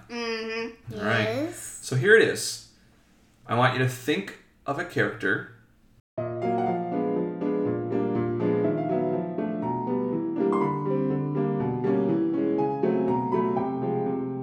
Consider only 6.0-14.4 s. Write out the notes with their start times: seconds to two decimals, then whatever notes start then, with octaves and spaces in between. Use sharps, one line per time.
6.18 A#2 D#5
6.42 F#3 A#3 F5
6.58 F#5
6.66 F3 F5
6.92 G#3 B3 D4
7.16 F3
7.41 G#3 B3 D4
7.65 A#2
7.90 G3 A#3 D4
8.15 A#2
8.40 F3 G#3 B3 D4
8.64 D#3 E5
8.78 F5
8.89 F#3 B3 E5
9.13 F3
9.38 A3 D4
9.62 B2 A#5
9.87 G3 B3
10.12 E3
10.36 G3 A#3 D4
10.52 C6
10.61 D3 B5
10.86 G3 C4
11.10 D3
11.35 G3 A#3 D4
11.60 B2
11.84 G3 A#3 C#4
12.09 E3
12.34 G#3 C#4
12.58 C#3 G#5
12.83 F#3 A3 C4
13.08 B2 A#5
13.32 F#3 A3 B5
13.57 C3 G5
13.82 F3 G#3
14.06 C3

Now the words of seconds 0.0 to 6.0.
Mm-hmm. All right. Yes. So, here it is. I want you to think of a character